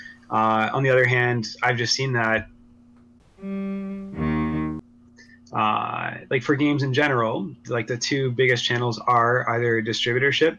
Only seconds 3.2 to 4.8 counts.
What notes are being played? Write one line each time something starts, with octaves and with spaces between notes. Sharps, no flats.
G3
D#2 D#3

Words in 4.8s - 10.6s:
uh, like for games in general, like the two biggest channels are either a distributorship